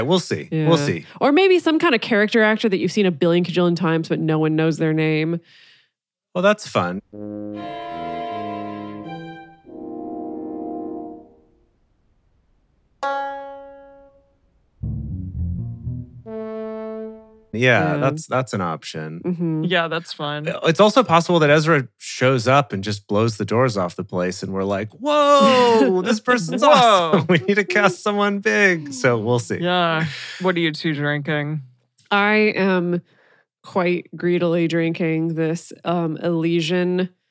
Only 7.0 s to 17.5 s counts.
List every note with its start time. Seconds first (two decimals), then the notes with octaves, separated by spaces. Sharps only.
7.13 G#2
7.55 D3 E4 F4
7.91 E2
8.31 G#2
9.05 E3 G5
9.67 G2 B2 A#3 C4 D#4 F4
13.03 C#4
14.83 C#2 A2 D#3
15.11 F#2
15.34 E1 F2
15.58 A#2
15.84 E2 B2
16.26 A3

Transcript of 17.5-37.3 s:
Yeah, Yeah. that's that's an option. hmm Yeah, that's fun. It's also possible that Ezra shows up and just blows the doors off the place, and we're like, "Whoa, this person's Whoa. awesome! We need to cast someone big." So we'll see. Yeah. What are you two drinking? I am quite greedily drinking this um, Elysian